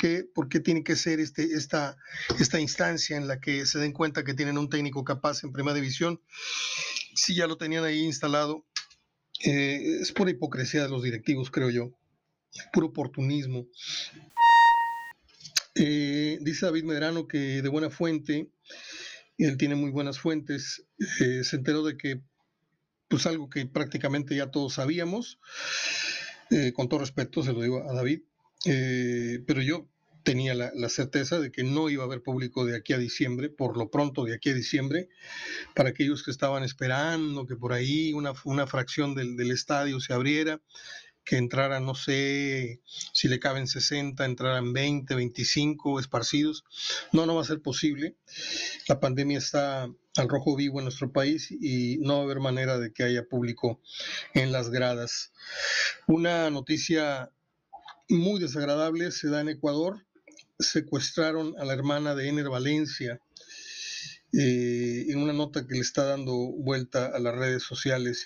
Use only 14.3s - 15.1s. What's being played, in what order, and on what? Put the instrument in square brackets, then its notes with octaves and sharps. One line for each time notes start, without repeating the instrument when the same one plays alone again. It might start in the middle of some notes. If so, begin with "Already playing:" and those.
[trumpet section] A#5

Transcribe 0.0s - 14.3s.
qué, tiene que ser este, esta, esta instancia en la que se den cuenta que tienen un técnico capaz en primera división? Si ya lo tenían ahí instalado, eh, es pura hipocresía de los directivos, creo yo, puro oportunismo.